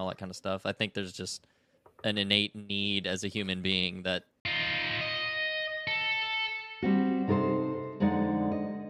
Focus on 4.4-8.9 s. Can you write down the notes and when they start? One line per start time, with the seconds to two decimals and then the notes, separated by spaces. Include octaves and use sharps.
4.46 D#4 F4
5.01 D#5
5.87 A4
6.82 G3 C4 F#4
7.28 C3 D#4 A4 A#4 C5
8.00 F2 D3 G#3 D#4 D5 F#5
8.52 D#5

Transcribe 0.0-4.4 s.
all that kind of stuff. I think there's just an innate need as a human being that